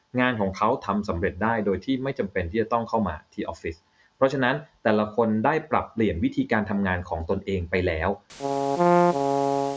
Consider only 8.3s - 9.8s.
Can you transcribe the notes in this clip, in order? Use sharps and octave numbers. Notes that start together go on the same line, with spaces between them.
C#3
F3
C#3